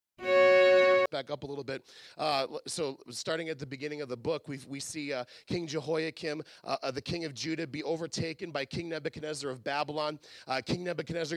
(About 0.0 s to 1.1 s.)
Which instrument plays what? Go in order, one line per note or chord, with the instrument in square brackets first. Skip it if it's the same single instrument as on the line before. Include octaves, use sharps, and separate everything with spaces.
[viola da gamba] F#4 C#5